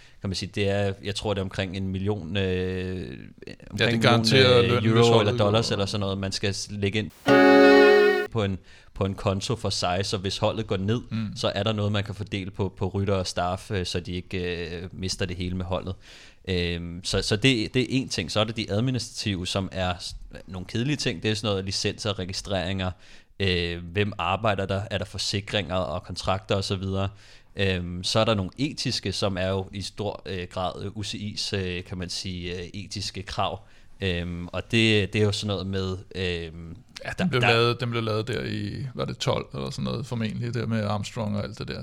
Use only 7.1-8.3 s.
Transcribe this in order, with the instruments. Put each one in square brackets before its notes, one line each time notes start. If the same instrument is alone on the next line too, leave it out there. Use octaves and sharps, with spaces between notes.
[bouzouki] G#3 [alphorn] C#4 [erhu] F#4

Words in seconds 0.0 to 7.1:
kan man sige, det er, jeg tror det er omkring en million, øh, omkring ja, det million øh, euro eller dollars eller sådan noget, man skal lægge ind